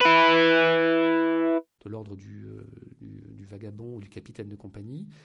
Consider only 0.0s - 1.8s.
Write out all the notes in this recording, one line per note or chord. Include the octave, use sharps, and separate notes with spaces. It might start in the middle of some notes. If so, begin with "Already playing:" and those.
E4 B4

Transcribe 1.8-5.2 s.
de l'ordre du, euh, du, vagabond ou du capitaine de compagnie.